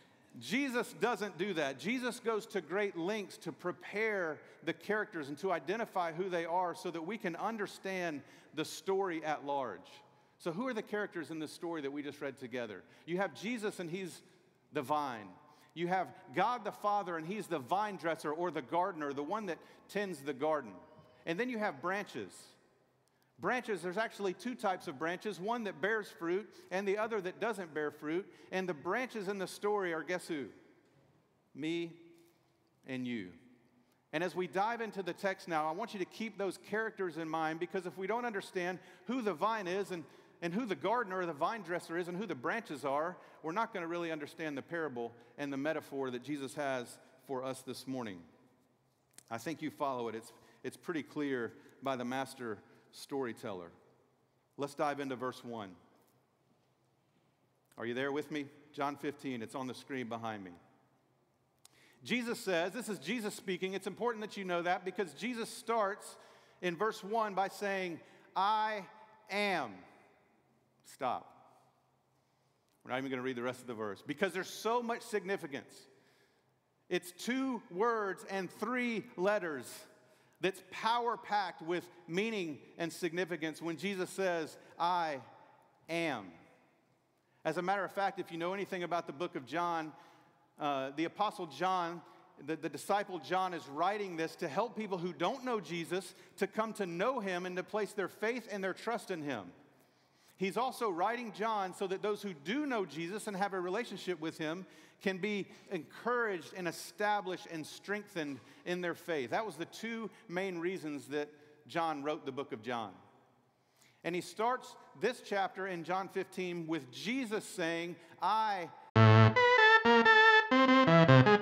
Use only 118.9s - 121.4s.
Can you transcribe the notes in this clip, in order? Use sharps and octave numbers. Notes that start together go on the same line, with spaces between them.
A2
B4
A4
A#3
A4
C4
C4
E3
C3
G#3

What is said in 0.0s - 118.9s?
Jesus doesn't do that. Jesus goes to great lengths to prepare the characters and to identify who they are so that we can understand the story at large. So, who are the characters in this story that we just read together? You have Jesus, and he's the vine. You have God the Father, and he's the vine dresser or the gardener, the one that tends the garden. And then you have branches. Branches, there's actually two types of branches one that bears fruit and the other that doesn't bear fruit. And the branches in the story are guess who? Me and you. And as we dive into the text now, I want you to keep those characters in mind because if we don't understand who the vine is and, and who the gardener or the vine dresser is and who the branches are, we're not going to really understand the parable and the metaphor that Jesus has for us this morning. I think you follow it. It's, it's pretty clear by the master storyteller. Let's dive into verse 1. Are you there with me? John 15, it's on the screen behind me. Jesus says, this is Jesus speaking. It's important that you know that because Jesus starts in verse 1 by saying, I am. Stop. We're not even going to read the rest of the verse because there's so much significance. It's two words and three letters that's power packed with meaning and significance when Jesus says, I am. As a matter of fact, if you know anything about the book of John, uh, the Apostle John, the, the disciple John, is writing this to help people who don't know Jesus to come to know him and to place their faith and their trust in him. He's also writing John so that those who do know Jesus and have a relationship with him can be encouraged and established and strengthened in their faith. That was the two main reasons that John wrote the book of John. And he starts this chapter in John 15 with Jesus saying, I